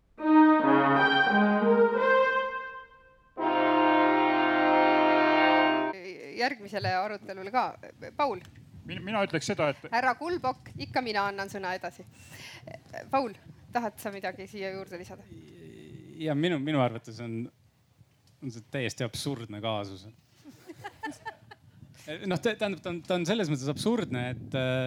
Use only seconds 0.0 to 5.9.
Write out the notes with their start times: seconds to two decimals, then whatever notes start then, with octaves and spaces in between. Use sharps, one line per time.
0.22 D#4
0.64 C#3
0.99 G5
1.31 G#3
1.64 A#4
1.98 C5
3.39 G#2 C3 C4 D#4 F4 G4